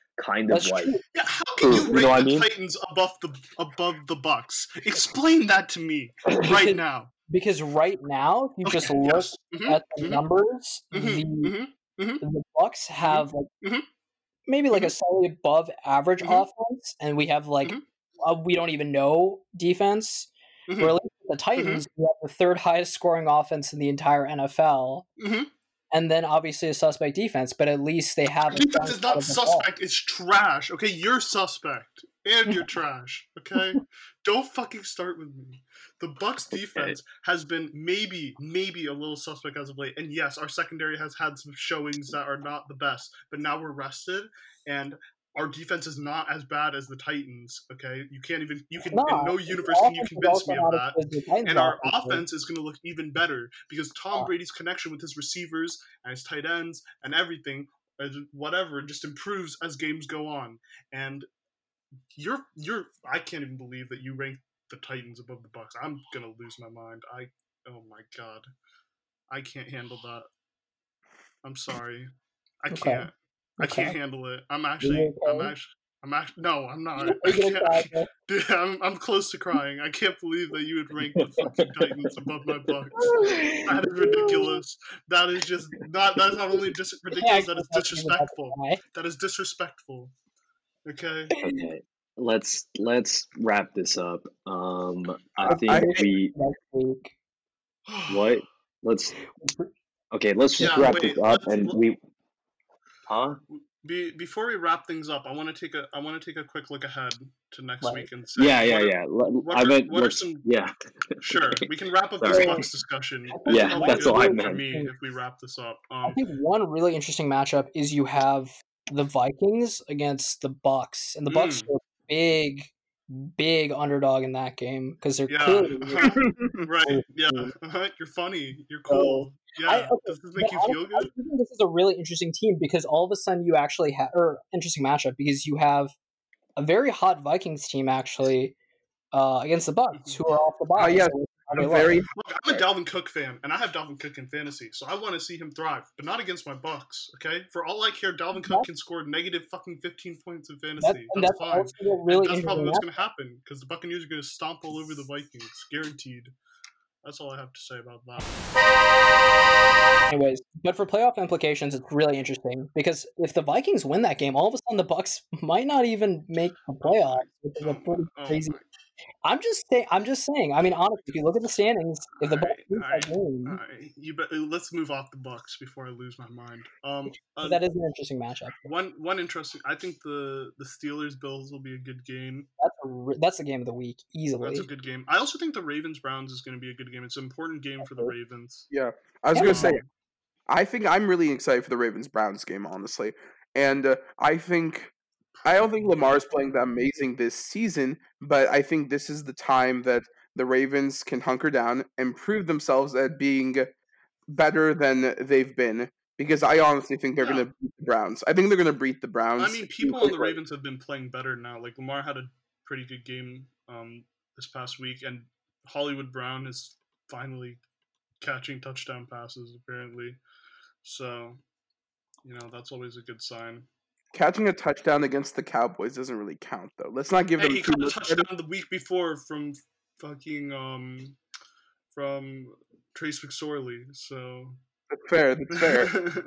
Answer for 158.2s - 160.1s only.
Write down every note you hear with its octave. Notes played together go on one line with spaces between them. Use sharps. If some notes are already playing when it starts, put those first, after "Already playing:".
C5 D#5 G5 A#5 B5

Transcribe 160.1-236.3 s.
Anyways, but for playoff implications, it's really interesting because if the Vikings win that game, all of a sudden the Bucs might not even make the playoffs, which is a oh, pretty Oh crazy. My- I'm just saying. I'm just saying. I mean, honestly, if you look at the standings, if the Bucs Alright, lose alright, game, Alright, you bet. Let's move off the Bucs before I lose my mind. Um, uh, that is an interesting matchup. one one interesting. I think the the Steelers Bills will be a good game. That's a re- that's the game of the week easily. That's a good game. I also think the Ravens Browns is going to be a good game. It's an important game for the Ravens. yeah. I was Yeah. gonna say, I think I'm really excited for the Ravens Browns game, honestly, and uh, I think I don't think Lamar is playing that amazing this season, but I think this is the time that the Ravens can hunker down and prove themselves at being better than they've been. Because I honestly think they're Yeah. going to beat the Browns. I think they're going to beat the Browns. I mean, people on the Ravens have been playing better now. Like Lamar had a pretty good game um, this past week, and Hollywood Brown is finally catching touchdown passes. Apparently, so you know that's always a good sign. Catching a touchdown against the Cowboys doesn't really count, though. Let's not give Hey, them he too caught a much credit. touchdown the week before from fucking um from Trace McSorley. So That's fair. That's fair.